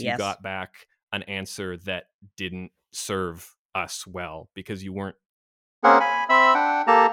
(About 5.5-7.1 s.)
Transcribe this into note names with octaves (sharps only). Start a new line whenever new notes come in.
A#3 C4 C#4 G#4 A#4 F#5
G#5 B5
C4 E5 B5 E6
D4 F#5 G5
A#3 G4 A4 A5 A#5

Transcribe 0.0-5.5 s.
you Yes. got back an answer that didn't serve us well because you weren't